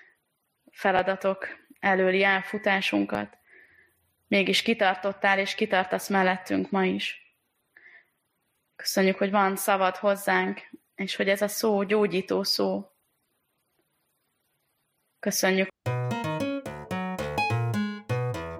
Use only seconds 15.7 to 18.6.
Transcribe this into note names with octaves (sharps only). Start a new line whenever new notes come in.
B2
A#3
D#3
C#4
D2
F#3
D2
G#5
A#2
G#3
B2
E2